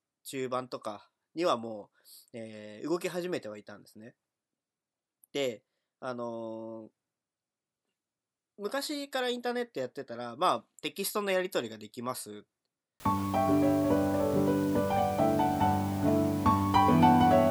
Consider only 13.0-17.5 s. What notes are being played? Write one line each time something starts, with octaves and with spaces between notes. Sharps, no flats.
G2 A5 C#6
E5 G5
D3 G3 D4
C#5 E5
C#5
G2 B4 D5
D5
A4 C#5
D3 G3 D4
B4
G2 B4 D5
G5
D5 F#5
D3 A3 E4 E5 G5
F#5 A5
G2 F#5 A5
D3 A3 E4
G2 A5 C#6
G5 B5
E3 B3
F#5 A5
F#5
C#5 E5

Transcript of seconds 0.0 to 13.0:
中盤とかにはもう、えー、動き始めてはいたんですね。で、あのー、昔からインターネットやってたら、まあ、テキストのやり取りができます。